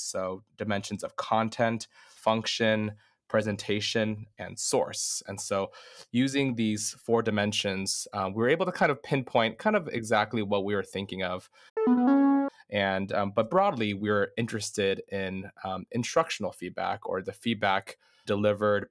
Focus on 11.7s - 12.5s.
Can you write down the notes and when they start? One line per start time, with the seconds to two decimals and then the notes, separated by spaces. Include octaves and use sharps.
11.77 A4
11.87 B3
11.97 B3
12.07 C#4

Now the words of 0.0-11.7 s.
So, dimensions of content, function, presentation, and source. And so, using these four dimensions, um, we were able to kind of pinpoint kind of exactly what we were thinking of.